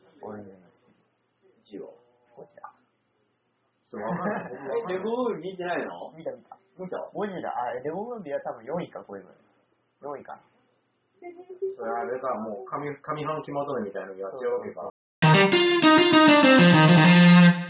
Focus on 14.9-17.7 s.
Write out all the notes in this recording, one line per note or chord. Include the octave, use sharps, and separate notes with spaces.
D#3
G3
F4
D#4
F4
D#4
D4
C4
F3
D#3
F3
D#3
F3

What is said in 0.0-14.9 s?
俺のー。1位は。ゴジラ。ちょっとわかんない。え、レゴムービー見てないの？見た見た。見たゴジラ、あ、レゴムービーは多分4位か5位ぐらい。4位かな。それあれさ、もう上上半期まとめみたいなのやっちゃうわけか。